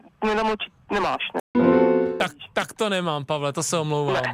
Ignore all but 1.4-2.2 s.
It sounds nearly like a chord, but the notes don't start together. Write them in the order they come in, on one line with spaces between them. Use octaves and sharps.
B3 F3 C4 A4 F#4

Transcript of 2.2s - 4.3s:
tak, tak to nemám, Pavle, to se omlouvám.